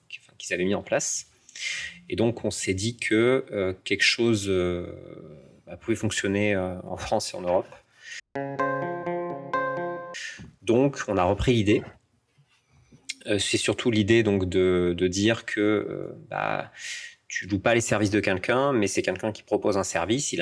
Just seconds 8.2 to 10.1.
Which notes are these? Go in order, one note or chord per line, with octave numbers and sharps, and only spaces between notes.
C#3
C#3 C5
F3
F3
C#3
C#3 C5
F3